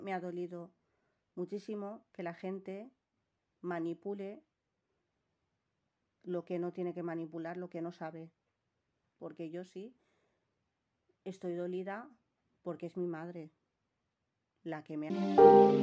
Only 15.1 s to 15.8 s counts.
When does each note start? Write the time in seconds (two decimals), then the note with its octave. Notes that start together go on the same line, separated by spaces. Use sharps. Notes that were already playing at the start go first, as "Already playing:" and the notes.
Already playing: G3 D4 F4
15.38 D3 G#3 C4 G4 A#4